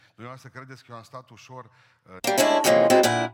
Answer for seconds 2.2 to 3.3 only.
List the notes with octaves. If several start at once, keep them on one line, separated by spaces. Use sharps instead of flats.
G3 A#3
G#3 A3 C#4 D4 E4
C3 E3 F3 G#3 A#3 C#4
F#3 G#3 C4 E4 F4 B4
A#2 D3 E4 A#4 F#5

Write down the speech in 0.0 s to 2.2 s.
Dumneavoastră credeți că eu am stat ușor, uh,